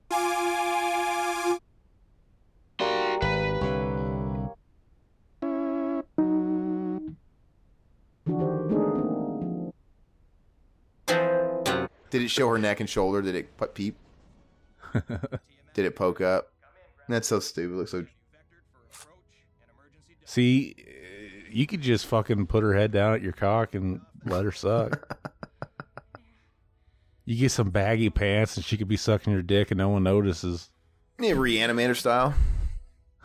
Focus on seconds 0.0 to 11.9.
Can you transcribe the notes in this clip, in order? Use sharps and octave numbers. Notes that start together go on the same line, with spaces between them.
F4 G#5 D6
G3 A#3 F#4 C6
G#1 B4 F5
C2 D3 C#5
C#4 E4
F#3 D#4
D3 E3 F3 D4 F#4
D#3 G4 C5
G#3 A3 B3 D4 D#4 G#4
A#3 C4
F3
E3 F3 C4 G#4 A4 C5
F#2 C3 C4 F4 F#5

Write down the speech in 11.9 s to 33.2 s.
Did it show her neck and shoulder? Did it put peep? Did it poke up? That's so stupid. It looks so. See, you could just fucking put her head down at your cock and let her suck. you get some baggy pants and she could be sucking your dick and no one notices. Yeah, reanimator style.